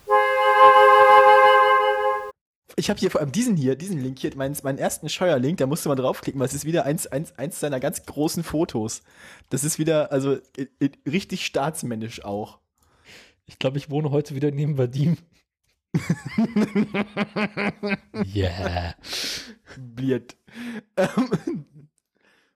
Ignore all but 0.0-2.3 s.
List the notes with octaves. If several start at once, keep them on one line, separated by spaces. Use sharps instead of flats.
G#4 C5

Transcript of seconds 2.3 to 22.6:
Ich habe hier vor allem diesen hier, diesen Link hier, meinen, meinen ersten Scheuer-Link, da musste man draufklicken, weil es ist wieder eins, eins, eins seiner ganz großen Fotos. Das ist wieder, also richtig staatsmännisch auch. Ich glaube, ich wohne heute wieder neben Vadim. yeah. Bliert. Ähm,